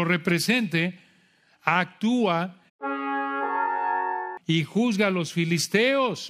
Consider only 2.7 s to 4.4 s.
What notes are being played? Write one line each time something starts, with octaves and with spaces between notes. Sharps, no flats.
C#4 G#4
F#4 A#4 G#5 A5